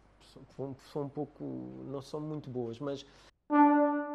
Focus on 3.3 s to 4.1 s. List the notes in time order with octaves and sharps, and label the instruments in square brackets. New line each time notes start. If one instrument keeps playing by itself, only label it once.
[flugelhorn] D4